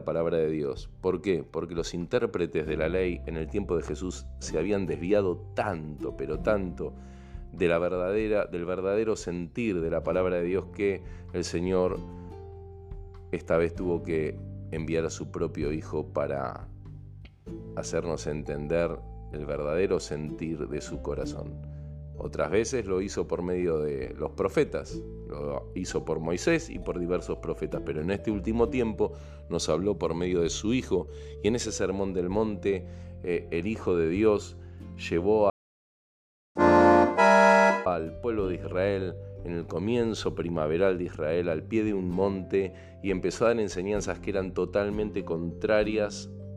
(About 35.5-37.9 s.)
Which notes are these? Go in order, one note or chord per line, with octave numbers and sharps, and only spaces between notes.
F2 F3 G#3 A#3 D4 F4
G3 A#4 E5 G#5 B5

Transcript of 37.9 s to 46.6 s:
al pueblo de Israel en el comienzo primaveral de Israel al pie de un monte y empezó a dar enseñanzas que eran totalmente contrarias